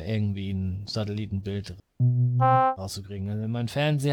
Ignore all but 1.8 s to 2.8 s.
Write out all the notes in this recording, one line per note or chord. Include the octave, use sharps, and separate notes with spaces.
B2
C4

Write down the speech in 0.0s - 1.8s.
irgendwie ein Satellitenbild